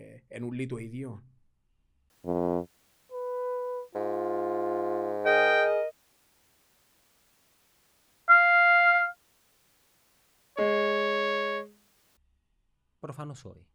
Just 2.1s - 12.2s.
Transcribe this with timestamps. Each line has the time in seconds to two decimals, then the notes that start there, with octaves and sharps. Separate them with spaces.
2.25 F2
3.12 B4
3.95 G#2 F4
5.25 G#4 A#4 D#5 G5
8.30 F5
10.58 G#3 C#5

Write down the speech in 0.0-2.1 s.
εν ούλοι το ίδιο.